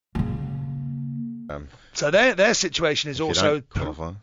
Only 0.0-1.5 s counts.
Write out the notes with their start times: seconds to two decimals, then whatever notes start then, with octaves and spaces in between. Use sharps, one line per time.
0.15 C#3 A#3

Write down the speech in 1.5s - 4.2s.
Um, So their their situation is if also don't qualify.